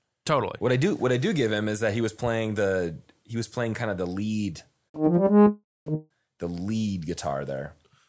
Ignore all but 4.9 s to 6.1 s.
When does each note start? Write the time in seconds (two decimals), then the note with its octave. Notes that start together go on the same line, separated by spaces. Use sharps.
4.97 D#3
5.06 F3
5.16 G3
5.27 G#3
5.89 D#3